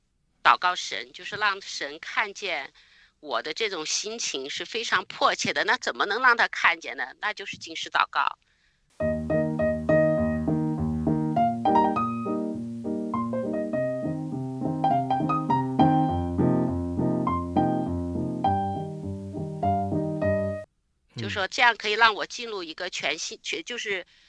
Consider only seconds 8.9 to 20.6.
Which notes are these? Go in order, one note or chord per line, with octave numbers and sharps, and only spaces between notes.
D#2 D#5
D#3 A#3 D#5
D#2 D#5
D#3 A#3 D#5
D#2
D#3 A#3
D#2
D#3 A#3
A#2 F5
G3 A#3 D#4 G5
A#5
G5
A#2 D#6
G3 A#3 D#4
A#2
G3 A#3 D#4
A#2 C6
C5
G3 A#3 D#4
D#5
C3 D#5
D#3 C4
C3
D#3 C4
G5
C3 F5
G5
D#3 C4
D#6
C3 A#5
D#3 C4 G5
F2
C3 F3 A#3 D#4
F2
C3 F3 A#3 D#4
F2 C6
C3 F3 A#3 D#4 G5
F2
C3 F3 A#3 D#4
G2 G5
D#3 G3 D#4
G2
D#3 G3 D#4
G2 F5
D#3 G3 D#4
G2 D#5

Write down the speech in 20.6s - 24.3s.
就说这样可以让我进入一个全新全就是，